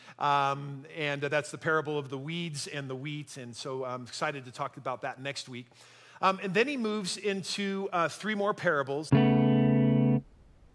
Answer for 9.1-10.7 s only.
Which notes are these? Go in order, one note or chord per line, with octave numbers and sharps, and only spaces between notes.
C#3 A3 B3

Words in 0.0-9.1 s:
Um, and uh, that's the parable of the weeds and the wheat. And so, I'm excited to talk about that next week. Um, and then he moves into uh, three more parables.